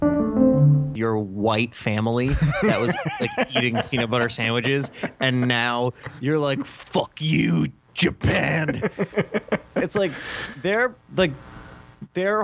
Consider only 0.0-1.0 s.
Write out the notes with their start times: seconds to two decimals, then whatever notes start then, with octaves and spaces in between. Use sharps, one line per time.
0.02 E2 D4
0.20 A3
0.37 E2 C4
0.53 D3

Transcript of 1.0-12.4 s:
your white family that was like eating peanut butter sandwiches and now you're like fuck you japan. It's like they're like their